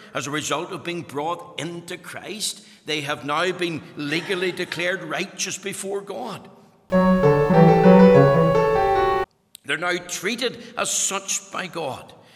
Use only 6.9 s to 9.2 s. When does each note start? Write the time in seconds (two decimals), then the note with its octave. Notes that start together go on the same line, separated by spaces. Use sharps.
6.92 F#3 C#5
7.23 D3 A4
7.49 F#3
7.53 E3 G4
7.68 A4
7.84 F#3 B4
7.99 B4
8.14 C#3 C#5
8.34 E3 C#5
8.55 A4
8.75 G4
8.95 F#4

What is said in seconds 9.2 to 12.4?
They're now treated as such by God.